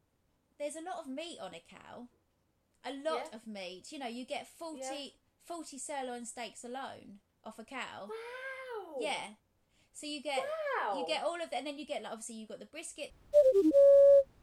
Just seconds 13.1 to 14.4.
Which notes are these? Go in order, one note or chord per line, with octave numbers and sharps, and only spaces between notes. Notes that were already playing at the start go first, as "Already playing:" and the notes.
D5
C5
G4
D#4
C#5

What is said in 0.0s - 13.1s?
there's a lot of meat on a cow. A lot Yeah. of meat. You know, you get 40, Yeah. 40 sirloin steaks alone off a cow. Wow. Yeah. So you get Wow. you get all of that, and then you get like obviously you've got the brisket,